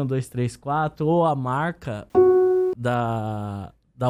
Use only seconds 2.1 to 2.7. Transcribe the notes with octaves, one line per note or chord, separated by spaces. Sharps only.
F#4